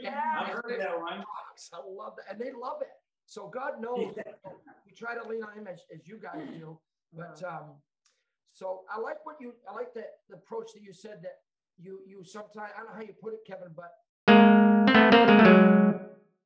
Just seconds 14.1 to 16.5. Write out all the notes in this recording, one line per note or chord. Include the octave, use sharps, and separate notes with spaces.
G#3 A#3
C4
A3 B3
A#3 C4
G#3 A#3
A3
F#3 G#3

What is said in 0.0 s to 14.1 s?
Yeah. I've heard that one. rocks. I love that, and they love it. So God knows we try to lean on Him as, as you guys do. But um, so I like what you I like the, the approach that you said that you you sometimes I don't know how you put it, Kevin, but